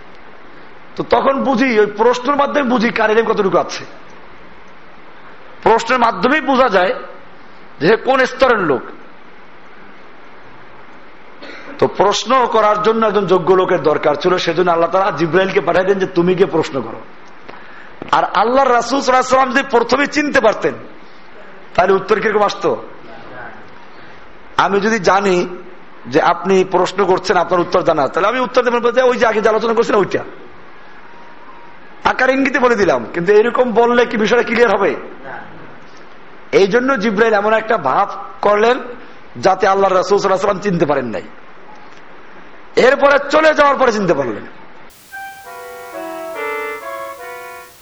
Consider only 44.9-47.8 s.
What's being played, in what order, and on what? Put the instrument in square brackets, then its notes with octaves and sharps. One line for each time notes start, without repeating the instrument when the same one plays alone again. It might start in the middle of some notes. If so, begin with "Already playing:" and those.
[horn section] G5
A#3 F#4 G4 B4
F#3 E4
C#4 D4 A4 A#4 A#5
E4 F4 C#5
F4 F#4 B4